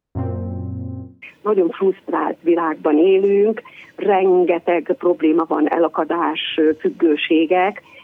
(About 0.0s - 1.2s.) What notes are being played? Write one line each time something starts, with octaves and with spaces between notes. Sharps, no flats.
F#2 A#2 C4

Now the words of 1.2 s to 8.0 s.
Nagyon frusztrált világban élünk, rengeteg probléma van, elakadás, függőségek.